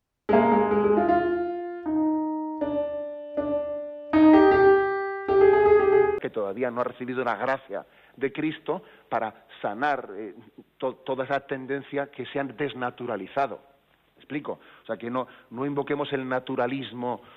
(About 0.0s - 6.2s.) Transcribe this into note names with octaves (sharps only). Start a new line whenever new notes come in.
G#3
A#3
G#3
G#3
G#3
F4
F4
D#4
D4
D4
D#4
G4
G4
G4
G#4
G#4
G#4
G4
G#4